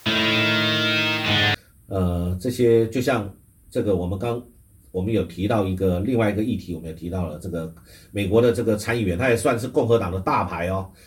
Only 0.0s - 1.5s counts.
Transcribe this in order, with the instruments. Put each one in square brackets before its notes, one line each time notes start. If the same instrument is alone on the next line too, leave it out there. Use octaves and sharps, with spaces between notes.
[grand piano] A2 [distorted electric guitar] D#3
[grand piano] G#2 [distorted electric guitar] D3